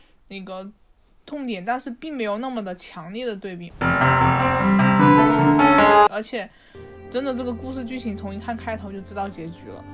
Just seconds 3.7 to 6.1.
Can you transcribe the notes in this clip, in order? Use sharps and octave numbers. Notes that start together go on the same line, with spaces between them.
F1
C3
F1
C4
G3
C3
D3 B4
A3 A4
A#4
D3
C#4 A4
G#3
G#4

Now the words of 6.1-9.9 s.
而且真的这个故事剧情从一看开头就知道结局了。